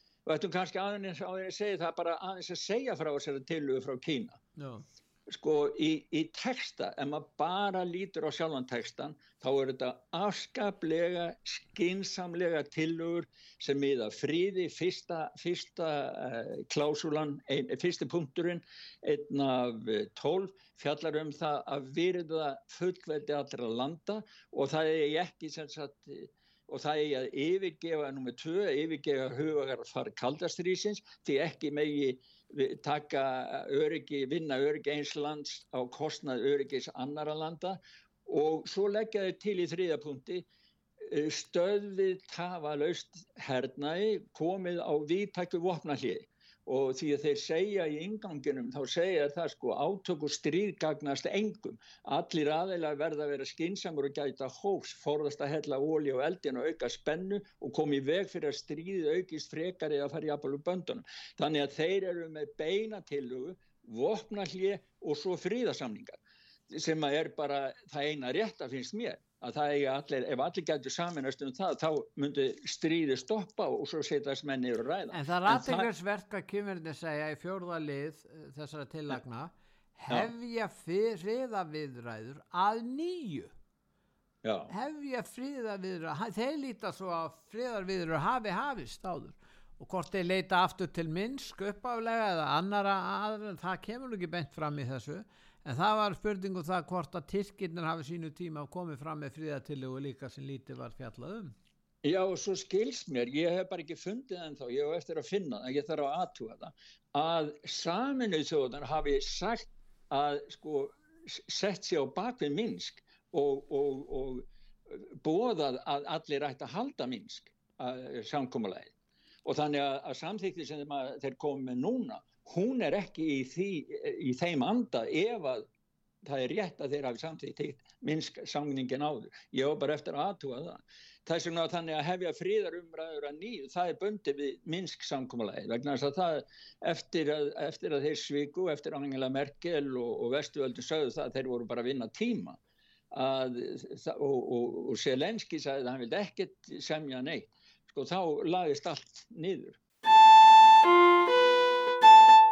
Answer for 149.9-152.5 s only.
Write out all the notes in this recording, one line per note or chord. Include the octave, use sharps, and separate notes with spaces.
A5
F4
B4
A5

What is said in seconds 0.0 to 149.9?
og ættum kannski aðeins á því að segja það bara aðeins að segja frá þessari tilugu frá Kína Já. sko í, í texta ef maður bara lítur á sjálfan textan þá er þetta afskaplega skinsamlega tilugur sem miða fríði fyrsta, fyrsta uh, klásulan ein, fyrsti punkturinn einn af uh, tólf fjallar um það að virða fullveldi allra landa og það er ekki sem sagt og það er að yfirgefa nummið tvö, yfirgefa hugagar fara kaldastrýsins því ekki megi taka öryggi, vinna öryggi eins lands á kostnað öryggis annara landa. Og svo leggja þau til í þriðapunkti stöðvið tafalaust hernaði komið á viðtækku vopnahliði og því að þeir segja í inganginum þá segja það sko átök og stríð gagnast engum. Allir aðeinar verða að vera skinsamur og gæta hófs, forðast að hella óli og eldin og auka spennu og komi í veg fyrir að stríðið aukist frekar eða fara í apalú böndunum. Þannig að þeir eru með beina tilugu vopnahlið og svo fríðasamningar sem að er bara það eina rétt að finnst mér að það er allir, ef allir gætu saminast um það, þá myndi stríði stoppa og svo setjast menni yfir ræða. En það er aðteglarsverk að kymurinn segja í fjórða lið þessara tillagna, hefja friðaviðræður að nýju. Já. Hefja friðaviðræður, þeir líta svo að friðarviðræður hafi hafist áður og hvort þeir leita aftur til minnsk uppaflega eða annara aðra, það kemur ekki bent fram í þessu En það var spurningu það hvort að Tyrkirnir hafi sínu tíma komið fram með fríðatillögu líka sem lítið var fjallað um. Já svo skils mér, ég hef bara ekki fundið en þá, ég hef eftir að finna það, ég þarf að aðtúa það, að saminuð þjóðan hafi sagt að sko sett sér á bakvið Minsk og, og, og bóðað að allir ætti að halda Minsk samkómulegið og þannig að, að samþykti sem þeir komið með núna hún er ekki í, því, í þeim anda ef að það er rétt að þeir hafi samþýtt minnsk samningin áður. Ég var bara eftir að aðtúa það. Er svona þannig að hefja fríðarumræður að nýju, það er bundið við minnsk samkómalagi vegna þess að það eftir að, eftir að þeir sviku, eftir Angela Merkel og, og Vestuöldu sögðu það að þeir voru bara að vinna tíma að, og, og, og Selenski sagði að hann vildi ekkert semja neitt. Sko þá lagist allt niður.